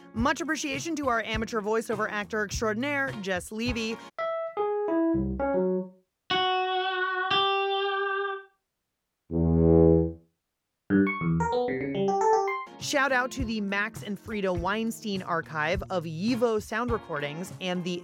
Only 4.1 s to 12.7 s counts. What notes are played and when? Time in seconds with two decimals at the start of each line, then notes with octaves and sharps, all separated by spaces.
4.19 E5
4.57 G#4
4.88 E4
5.14 C2
5.40 C#4
5.54 F#3
6.31 F#4
7.31 G4
9.31 E2
10.90 G2
11.07 C#6
11.21 E2
11.40 A#4
11.52 B3
11.68 C3
11.81 C#3
11.95 G3
12.08 G4
12.21 A4
12.33 G4
12.48 C6